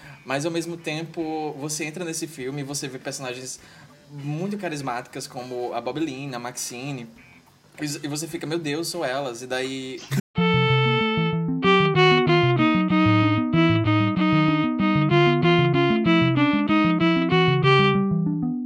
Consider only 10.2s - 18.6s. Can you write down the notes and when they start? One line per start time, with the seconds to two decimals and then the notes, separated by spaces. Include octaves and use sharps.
10.38 F3 A4
10.54 C3
10.70 C3
10.85 A#3
11.01 A3
11.17 E3
11.33 E3
11.48 C4
11.64 F#3 G4
11.80 D#3
11.95 D#3 F#4
12.11 B3
12.27 D#3 F4
12.43 C3
12.58 A#3 D#4
12.74 F#3
12.90 F#3 D#4
13.05 A2
13.22 D4
13.38 B3
13.53 E3 E4
13.69 A2
13.85 A2 D#4
14.00 G3
14.17 F#3 D#4
14.32 D#3
14.48 D4
14.64 B3
14.80 G3 D#4
14.95 D3
15.11 D3 F4
15.27 B3
15.43 E3 F4
15.58 C#3
15.74 C#4 F4
15.90 A3
16.06 F3 E4
16.21 C3
16.37 C#4 D4
16.53 G#3
16.68 G#3 D#4
16.84 F3
17.00 F3 E4
17.16 C4
17.31 E3 F#4
17.48 C#3
17.63 C#3 G4
17.79 G3
17.95 G3
18.11 E3
18.26 D4
18.43 B3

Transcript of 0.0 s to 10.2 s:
mas ao mesmo tempo você entra nesse filme e você vê personagens muito carismáticas como a Bobeline, a Maxine, e você fica, meu Deus, são elas. E daí,